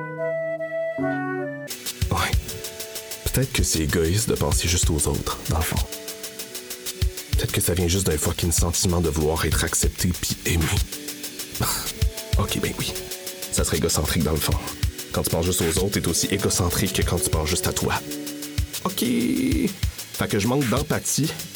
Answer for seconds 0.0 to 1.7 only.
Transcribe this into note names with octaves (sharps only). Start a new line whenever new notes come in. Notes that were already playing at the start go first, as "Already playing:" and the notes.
Already playing: D#3 B4
E5
E5
C#3 F#4
D5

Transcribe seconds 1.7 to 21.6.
Ouais. Peut-être que c'est égoïste de penser juste aux autres, dans le fond. Peut-être que ça vient juste d'un fucking sentiment de vouloir être accepté puis aimé. ok, ben oui. Ça serait égocentrique dans le fond. Quand tu penses juste aux autres, t'es aussi égocentrique que quand tu penses juste à toi. Ok. Fait que je manque d'empathie,